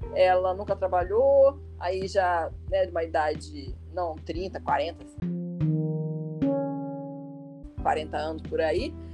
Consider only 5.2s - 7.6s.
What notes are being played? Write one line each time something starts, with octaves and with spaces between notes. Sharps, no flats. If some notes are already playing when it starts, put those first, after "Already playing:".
F3
D#3
C#4